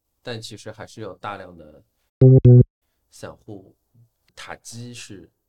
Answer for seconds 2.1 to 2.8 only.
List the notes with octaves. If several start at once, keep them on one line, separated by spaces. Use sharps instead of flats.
C3
B2